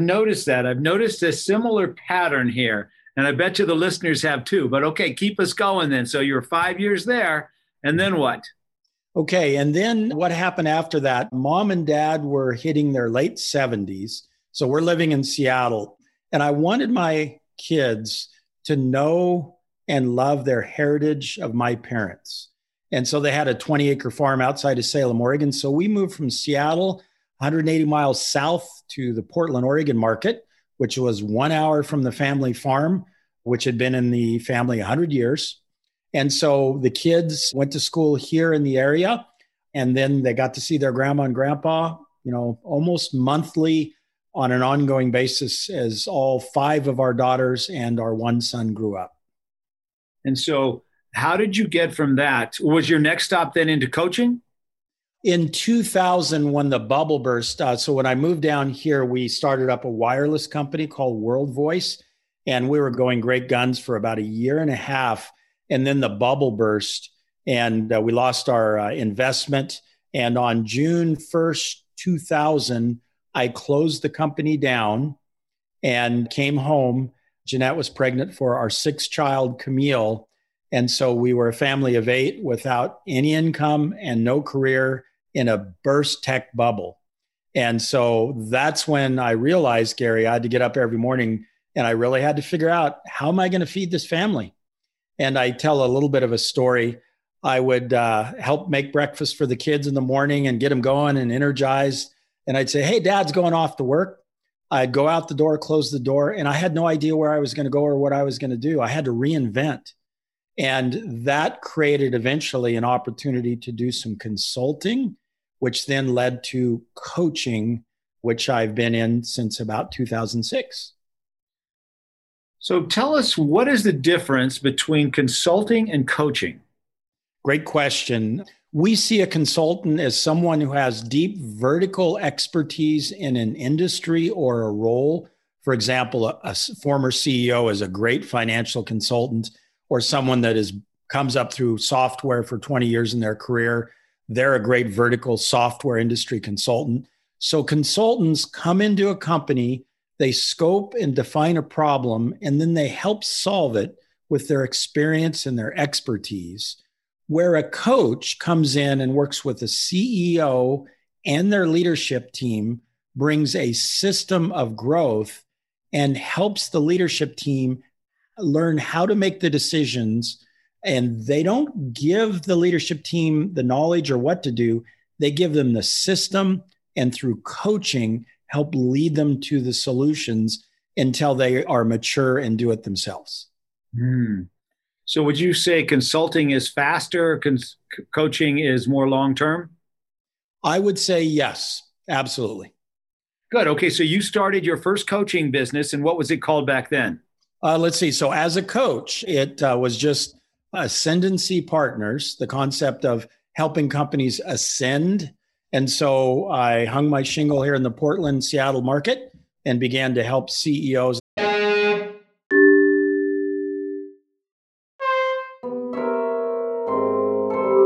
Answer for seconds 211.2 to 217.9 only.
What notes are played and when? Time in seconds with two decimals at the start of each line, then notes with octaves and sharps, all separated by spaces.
211.38 G#4 D#5
212.51 D4 G4 A6
215.01 C5
215.63 B3
215.93 A#4 C5 C#5 E5
216.87 G#2 C4 C6
217.50 A4 C5
217.64 G3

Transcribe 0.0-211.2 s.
noticed that. I've noticed a similar pattern here. And I bet you the listeners have too. But okay, keep us going then. So you're five years there. And then what? Okay. And then what happened after that? Mom and dad were hitting their late 70s. So we're living in Seattle. And I wanted my kids to know and love their heritage of my parents. And so they had a 20 acre farm outside of Salem, Oregon. So we moved from Seattle 180 miles south to the Portland, Oregon market, which was one hour from the family farm, which had been in the family 100 years. And so the kids went to school here in the area, and then they got to see their grandma and grandpa, you know, almost monthly on an ongoing basis as all five of our daughters and our one son grew up. And so, how did you get from that? Was your next stop then into coaching? in 2000 when the bubble burst uh, so when i moved down here we started up a wireless company called world voice and we were going great guns for about a year and a half and then the bubble burst and uh, we lost our uh, investment and on june 1st 2000 i closed the company down and came home jeanette was pregnant for our sixth child camille and so we were a family of eight without any income and no career in a burst tech bubble. And so that's when I realized, Gary, I had to get up every morning and I really had to figure out how am I going to feed this family? And I tell a little bit of a story. I would uh, help make breakfast for the kids in the morning and get them going and energized. And I'd say, Hey, dad's going off to work. I'd go out the door, close the door, and I had no idea where I was going to go or what I was going to do. I had to reinvent. And that created eventually an opportunity to do some consulting which then led to coaching, which I've been in since about 2006. So tell us what is the difference between consulting and coaching? Great question. We see a consultant as someone who has deep vertical expertise in an industry or a role. For example, a, a former CEO is a great financial consultant, or someone that is comes up through software for 20 years in their career they're a great vertical software industry consultant. So consultants come into a company, they scope and define a problem, and then they help solve it with their experience and their expertise. Where a coach comes in and works with a CEO and their leadership team, brings a system of growth and helps the leadership team learn how to make the decisions and they don't give the leadership team the knowledge or what to do. They give them the system and through coaching, help lead them to the solutions until they are mature and do it themselves. Mm. So, would you say consulting is faster, cons- coaching is more long term? I would say yes, absolutely. Good. Okay. So, you started your first coaching business, and what was it called back then? Uh, let's see. So, as a coach, it uh, was just Ascendancy Partners, the concept of helping companies ascend. And so I hung my shingle here in the Portland, Seattle market and began to help CEOs